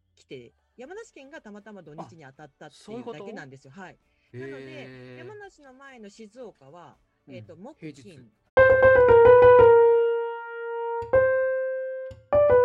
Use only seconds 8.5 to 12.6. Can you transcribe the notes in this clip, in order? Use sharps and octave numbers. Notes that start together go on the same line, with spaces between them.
C5
C5
C5
B4
A#4
B4
B4
A#4
C5
D5
B4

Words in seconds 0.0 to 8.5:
きて山梨県がたまたま土日に当たったっていうだけなんですよ。はい、へなのー。山梨の前の静岡は、うん。えっと木金